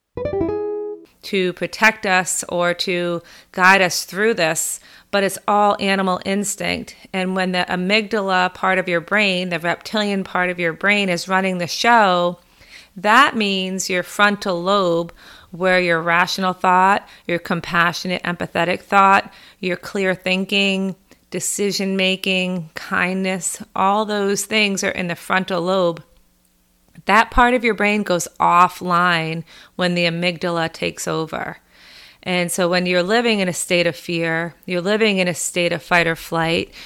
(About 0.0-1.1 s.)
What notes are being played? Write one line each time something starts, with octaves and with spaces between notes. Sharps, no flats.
B4
D5
G4
E4
G#4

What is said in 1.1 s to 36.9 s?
to protect us or to guide us through this, but it's all animal instinct. And when the amygdala part of your brain, the reptilian part of your brain, is running the show, that means your frontal lobe, where your rational thought, your compassionate, empathetic thought, your clear thinking, decision making, kindness, all those things are in the frontal lobe. That part of your brain goes offline when the amygdala takes over. And so, when you're living in a state of fear, you're living in a state of fight or flight,